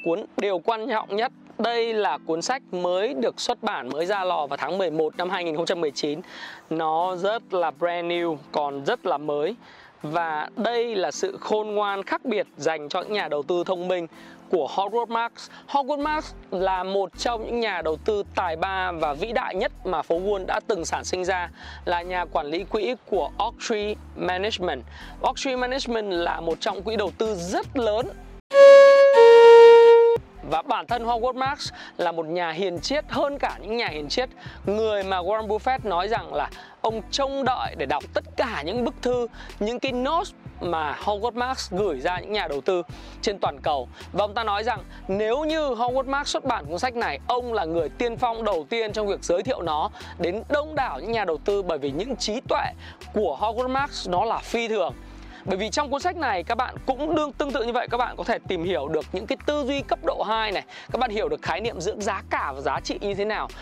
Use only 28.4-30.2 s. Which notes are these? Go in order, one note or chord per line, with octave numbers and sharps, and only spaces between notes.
C#5
A#4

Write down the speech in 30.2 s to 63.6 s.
và bản thân Howard Marks là một nhà hiền triết hơn cả những nhà hiền triết Người mà Warren Buffett nói rằng là ông trông đợi để đọc tất cả những bức thư, những cái notes mà Howard Marks gửi ra những nhà đầu tư trên toàn cầu. Và ông ta nói rằng nếu như Howard Marks xuất bản cuốn sách này, Ông là người tiên phong đầu tiên trong việc giới thiệu nó đến đông đảo những nhà đầu tư Bởi vì những trí tuệ của Howard Marks nó là phi thường bởi vì trong cuốn sách này, các bạn cũng đương tương tự như vậy. Các bạn có thể tìm hiểu được những cái tư duy cấp độ 2 này. Các bạn hiểu được khái niệm giữa giá cả và giá trị như thế nào,